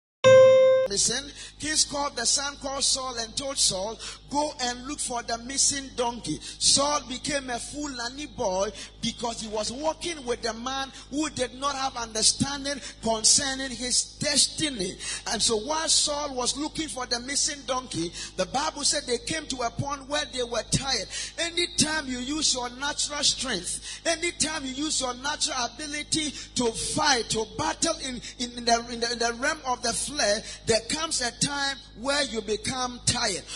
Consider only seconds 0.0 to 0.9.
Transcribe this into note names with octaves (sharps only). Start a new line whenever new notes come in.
C5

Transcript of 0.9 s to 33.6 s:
missing. Kish called the son called Saul and told Saul, Go and look for the missing donkey. Saul became a Fulani boy because he was walking with a man who did not have understanding concerning his destiny. And so while Saul was looking for the missing donkey, the Bible said they came to a point where they were tired. Anytime you use your natural strength, anytime you use your natural ability to fight, to battle in, in, in, the, in, the, in the realm of the flesh, there comes a time where you become tired.